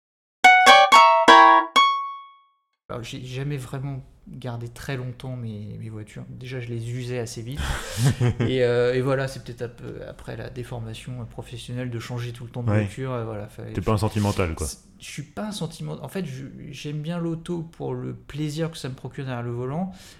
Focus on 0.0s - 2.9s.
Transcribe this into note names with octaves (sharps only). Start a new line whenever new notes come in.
F#5
C#5 D5 G5 C#6
E5 A#5 C#6
E4 A#4 C#5 G5
C#6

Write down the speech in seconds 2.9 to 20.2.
Alors, j'ai jamais vraiment gardé très longtemps mes, mes voitures. Déjà, je les usais assez vite. et, euh, et voilà, c'est peut-être après la déformation professionnelle de changer tout le temps de Ouais. voiture. euh, Voilà, T'es pas un sentimental, quoi. je suis pas un sentiment. En fait, j'aime bien l'auto pour le plaisir que ça me procure derrière le volant.